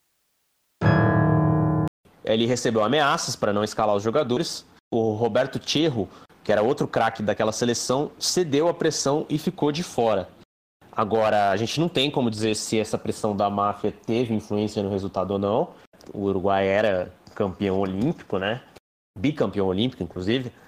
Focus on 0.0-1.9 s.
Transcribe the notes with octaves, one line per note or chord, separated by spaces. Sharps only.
D#1 F#2 A2 G#6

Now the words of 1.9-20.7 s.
ele recebeu ameaças para não escalar os jogadores. O Roberto Cherro, que era outro craque daquela seleção, cedeu à pressão e ficou de fora. Agora, a gente não tem como dizer se essa pressão da máfia teve influência no resultado ou não. O Uruguai era campeão olímpico, né? Bicampeão olímpico, inclusive.